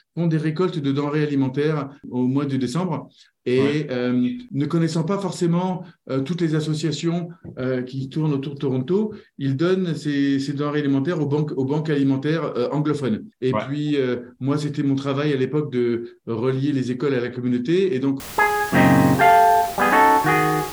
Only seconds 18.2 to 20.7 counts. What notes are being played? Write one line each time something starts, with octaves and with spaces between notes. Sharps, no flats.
G#4
F#2 A#2 C#3 F#3 C4 D#4
G4 A4 F5
G3 B3 G#4
C#4 D#4 F#4 A4
D#3 F#4 G#4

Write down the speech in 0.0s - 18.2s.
font des récoltes de denrées alimentaires au mois de décembre. Et euh, ne connaissant pas forcément euh, toutes les associations euh, qui tournent autour de Toronto, ils donnent ces, ces denrées alimentaires aux banques, aux banques alimentaires anglophones. Et puis moi, c'était mon travail à l'époque de relier les écoles à la communauté, et donc